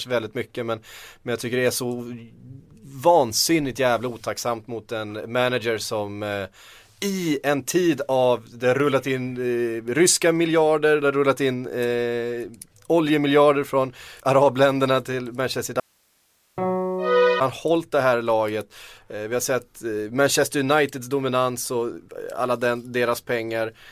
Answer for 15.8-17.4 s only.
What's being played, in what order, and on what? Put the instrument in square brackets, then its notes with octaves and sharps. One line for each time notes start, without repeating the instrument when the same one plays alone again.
[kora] F#3
[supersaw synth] B4 D#5